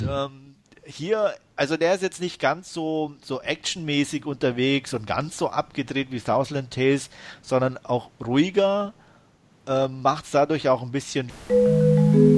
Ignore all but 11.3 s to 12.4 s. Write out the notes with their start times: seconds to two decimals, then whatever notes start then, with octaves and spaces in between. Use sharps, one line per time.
11.50 G#3 B4
11.66 D#3
11.81 D#3
11.98 G#3
12.13 B3 G#4